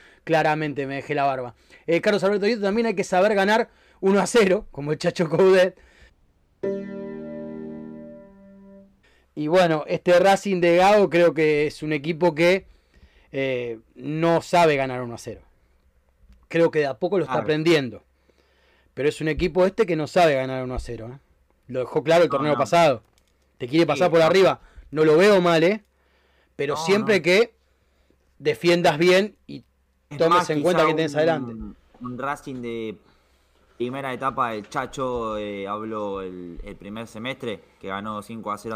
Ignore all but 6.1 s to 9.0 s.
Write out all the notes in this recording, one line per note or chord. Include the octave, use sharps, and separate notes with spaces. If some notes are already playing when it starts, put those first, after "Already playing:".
D#2 G3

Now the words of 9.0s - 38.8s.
Y bueno, este Racing de Gago creo que es un equipo que eh, no sabe ganar 1 a 0. Creo que de a poco lo está aprendiendo. Pero es un equipo este que no sabe ganar 1 a 0. ¿eh? Lo dejó claro el No, torneo no. pasado. Te quiere pasar Sí, por no. arriba. No lo veo mal, ¿eh? Pero siempre que defiendas bien y Es tomes más, en cuenta que tenés un- adelante. Un Racing de primera etapa del Chacho eh, habló el, el primer semestre, que ganó 5 a 0